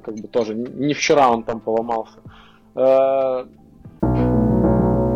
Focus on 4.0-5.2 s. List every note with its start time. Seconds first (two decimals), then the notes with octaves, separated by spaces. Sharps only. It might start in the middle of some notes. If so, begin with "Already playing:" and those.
4.03 B1
4.18 B3
4.33 A2
4.49 F#3
4.64 B1
4.79 F#3
4.94 F#3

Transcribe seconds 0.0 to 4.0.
как бы тоже не вчера он там поломался. Э,